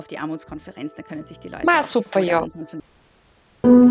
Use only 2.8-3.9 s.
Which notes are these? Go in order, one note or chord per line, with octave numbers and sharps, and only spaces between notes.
B3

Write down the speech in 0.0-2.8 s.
auf die Armutskonferenz. Da können sich die Leute Ma, super, ja. von